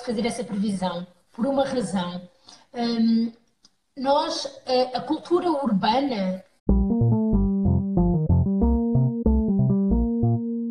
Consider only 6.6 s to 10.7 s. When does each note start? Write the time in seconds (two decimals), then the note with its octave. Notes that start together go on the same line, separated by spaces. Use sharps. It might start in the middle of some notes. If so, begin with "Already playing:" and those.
6.69 A#1 G3
6.90 A#3
7.01 A#2
7.12 A3
7.32 G1 G3
7.65 F2 C3
7.97 G1 F3
8.14 D#3
8.29 F2 C3 F3
8.46 G3
8.61 C2 A#3
8.95 C3
9.26 C2 A3
9.48 G3
9.59 C3
9.69 G3
9.90 A#1 A#3
10.23 A#2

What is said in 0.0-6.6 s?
de fazer essa previsão, por uma razão. Um, nós, a, a cultura urbana